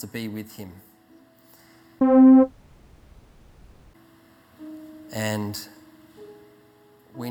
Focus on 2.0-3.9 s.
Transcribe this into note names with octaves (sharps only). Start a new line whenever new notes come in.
C4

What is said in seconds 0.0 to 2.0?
to be with him.